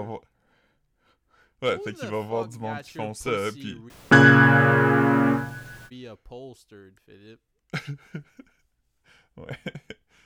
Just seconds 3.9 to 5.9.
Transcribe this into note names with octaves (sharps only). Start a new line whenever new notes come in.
A#2 C#3 F#6 G#6